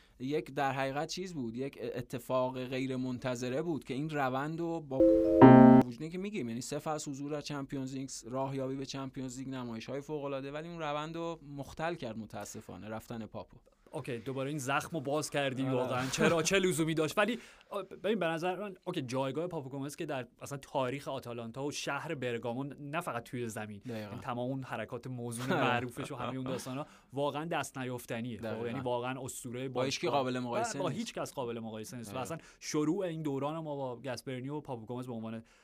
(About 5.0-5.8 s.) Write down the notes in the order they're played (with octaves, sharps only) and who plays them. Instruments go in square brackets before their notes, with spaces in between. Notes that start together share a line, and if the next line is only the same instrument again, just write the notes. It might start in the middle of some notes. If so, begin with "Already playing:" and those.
Already playing: [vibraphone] E4 C5
A4
D#5
[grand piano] C3 [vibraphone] A#3
[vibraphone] A#3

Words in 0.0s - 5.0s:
یک در حقیقت چیز بود یک اتفاق غیر منتظره بود که این روند رو با